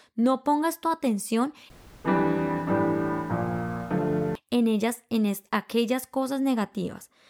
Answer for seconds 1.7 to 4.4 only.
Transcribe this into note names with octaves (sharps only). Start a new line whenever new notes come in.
F2 E3 G3 D4
A2 E3 G3 D4
A#1 A#2 F3 A#3
G2 D3 F3 A3